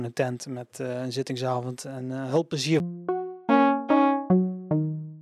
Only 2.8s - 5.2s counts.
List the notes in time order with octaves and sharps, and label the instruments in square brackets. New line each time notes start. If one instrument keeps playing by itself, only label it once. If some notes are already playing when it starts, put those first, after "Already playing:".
Already playing: [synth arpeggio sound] F3
F#4
[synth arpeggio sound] A#3 [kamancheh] C#4
[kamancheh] C#4 [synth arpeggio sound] D#4
[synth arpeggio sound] F#3
D#3